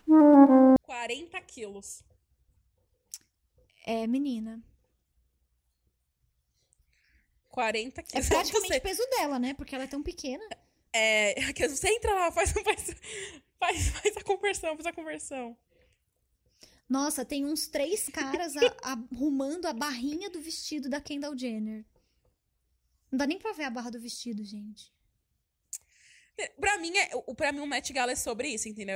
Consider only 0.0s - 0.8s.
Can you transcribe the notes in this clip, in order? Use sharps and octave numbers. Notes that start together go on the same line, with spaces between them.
D#4
D4
C#4
C4